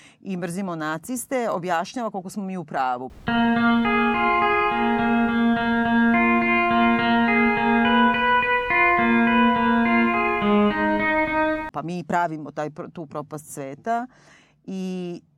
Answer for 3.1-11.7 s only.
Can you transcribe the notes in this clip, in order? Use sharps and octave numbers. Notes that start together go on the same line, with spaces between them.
A#3
A#3
G#4
F4
G#4
A#3
A#3
A#3
A#3
A#3
F4
F4
A#3
A#3
G#4
A#3
B4
B4
B4
F4
A#3
B4
A#3
F4
G#4
G#3
D#4
D#4
D#4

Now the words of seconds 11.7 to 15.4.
Pa mi pravimo taj, tu propast sveta i